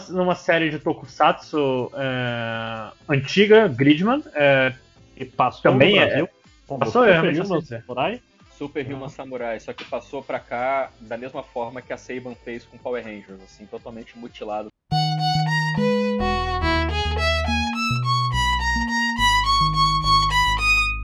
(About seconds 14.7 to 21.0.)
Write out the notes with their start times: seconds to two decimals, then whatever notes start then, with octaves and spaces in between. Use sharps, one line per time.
14.92 D#3 F#5
15.20 F#5
15.35 D#3
15.49 A#5
15.77 G#3 B4
16.20 E1 F#4
16.62 D#2 E4
16.91 G#4
17.05 D#2
17.19 E5
17.47 A#3 G#5
17.76 E6
17.90 B2
18.05 C#6
18.33 B1 B5
18.62 A#5
18.76 A#3
18.90 A#5
19.18 G#1 B5
19.46 C#6
19.61 D#3
19.75 C#6
20.03 G#1 C#6
20.32 B5
20.46 G#1
20.60 D#6